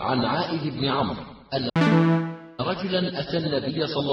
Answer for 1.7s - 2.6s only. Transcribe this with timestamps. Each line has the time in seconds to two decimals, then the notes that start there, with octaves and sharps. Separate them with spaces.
1.76 E3
1.81 D4
1.86 A3
1.92 E3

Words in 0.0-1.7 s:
عن عائد بن عمرو. أن